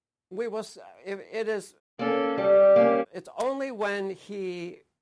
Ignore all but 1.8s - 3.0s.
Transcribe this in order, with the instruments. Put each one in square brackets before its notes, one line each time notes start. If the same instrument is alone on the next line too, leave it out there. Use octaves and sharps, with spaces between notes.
[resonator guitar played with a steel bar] A#3 C#4 [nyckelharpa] A4
[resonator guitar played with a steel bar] G3 [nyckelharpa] G4
[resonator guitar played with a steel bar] A#3 C#4